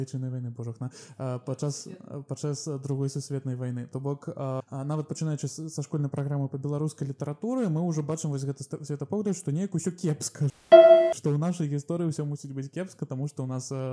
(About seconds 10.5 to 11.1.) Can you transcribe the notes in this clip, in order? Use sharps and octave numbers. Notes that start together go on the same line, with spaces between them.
F4 E5